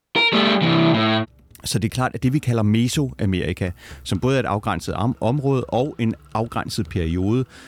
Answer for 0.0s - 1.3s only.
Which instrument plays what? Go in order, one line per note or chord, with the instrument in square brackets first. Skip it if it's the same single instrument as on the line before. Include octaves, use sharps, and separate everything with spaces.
[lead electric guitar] A#4
G3 A3
C2 E3
A2